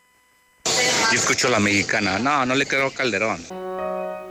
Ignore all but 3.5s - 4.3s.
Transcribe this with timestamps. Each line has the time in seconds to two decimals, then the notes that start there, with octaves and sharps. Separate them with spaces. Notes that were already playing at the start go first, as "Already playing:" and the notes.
Already playing: F#3 F#5
3.79 D#5